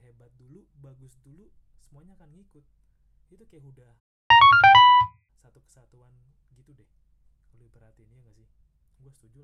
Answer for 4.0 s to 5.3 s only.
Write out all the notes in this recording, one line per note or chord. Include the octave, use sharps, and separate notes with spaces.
A#5
C#6
F6
G5
B5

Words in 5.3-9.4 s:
satu kesatuan gitu deh. Kalau diperhatiin ya gak sih? Gue setuju